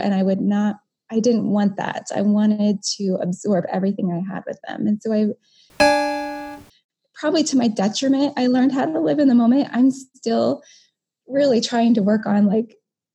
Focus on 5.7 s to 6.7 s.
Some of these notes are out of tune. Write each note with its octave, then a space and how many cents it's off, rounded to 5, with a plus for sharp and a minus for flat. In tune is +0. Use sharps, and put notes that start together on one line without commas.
D4 +0 G#5 +0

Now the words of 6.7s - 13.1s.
probably to my detriment, I learned how to live in the moment. I'm still really trying to work on like